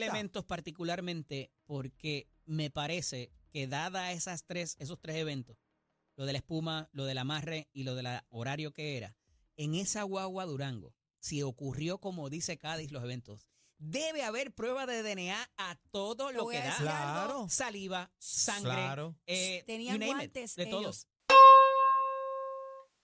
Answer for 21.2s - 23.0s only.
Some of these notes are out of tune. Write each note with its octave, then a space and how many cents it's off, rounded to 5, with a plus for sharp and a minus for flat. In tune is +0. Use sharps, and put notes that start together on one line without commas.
C5 +40